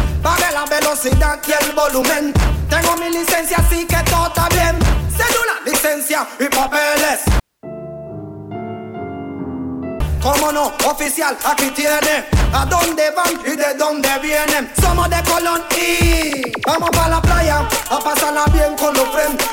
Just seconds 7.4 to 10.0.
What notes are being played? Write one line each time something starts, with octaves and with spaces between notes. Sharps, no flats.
D2 D3 F3 A3 E5
G#2 D#3 G3
A2 F#3 A3 F5
F#2 C#3 E3 G#3 F5
F2 C3 E3 G#3
F#3 A3 E5